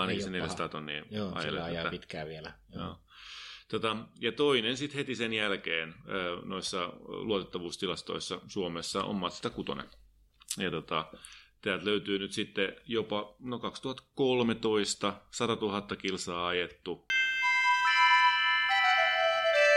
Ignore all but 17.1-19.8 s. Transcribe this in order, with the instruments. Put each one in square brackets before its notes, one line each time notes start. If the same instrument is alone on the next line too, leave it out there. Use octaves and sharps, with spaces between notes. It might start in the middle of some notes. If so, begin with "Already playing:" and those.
Already playing: [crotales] G6 C7 E7 G7
[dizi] B5
[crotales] E6 A6 D7 F#7
[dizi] G5 [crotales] E6 B6 D7
[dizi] F#5
E5
F#5
E5
E5
[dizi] D5 [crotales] G6 B6 E7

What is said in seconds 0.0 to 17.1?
ainakin se ole 400 paha. tonnia Joo, sillä ajaa pitkään vielä. Joo. Joo. Tota, ja toinen sitten heti sen jälkeen noissa luotettavuustilastoissa Suomessa on Mazda 6. Ja tota, täältä löytyy nyt sitten jopa no 2013 100 000 kilsaa ajettu,